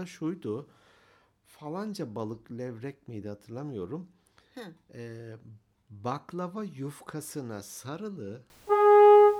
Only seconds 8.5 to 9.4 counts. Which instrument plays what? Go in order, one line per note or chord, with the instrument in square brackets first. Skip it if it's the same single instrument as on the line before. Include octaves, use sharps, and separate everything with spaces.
[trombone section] G#4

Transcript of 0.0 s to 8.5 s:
da şuydu. Falanca balık levrek miydi hatırlamıyorum. Hı. E, baklava yufkasına sarılı